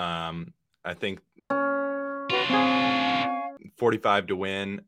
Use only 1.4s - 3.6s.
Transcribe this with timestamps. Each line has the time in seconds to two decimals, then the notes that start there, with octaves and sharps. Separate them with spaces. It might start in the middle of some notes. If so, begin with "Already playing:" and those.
1.50 C#4
2.30 D4 F4 F#4 B4
2.50 C4 G#4 F5 G#5 C#6